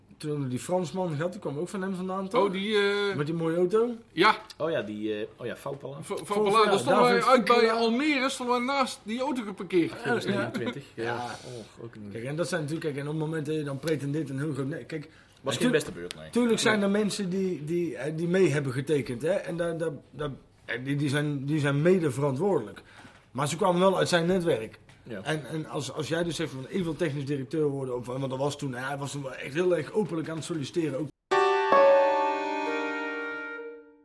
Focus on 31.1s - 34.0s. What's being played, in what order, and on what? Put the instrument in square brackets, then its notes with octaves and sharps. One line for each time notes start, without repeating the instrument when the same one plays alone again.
[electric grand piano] F#4 G4 D5 [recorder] A5
[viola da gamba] D4 D#4 [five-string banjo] C#5
[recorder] A#4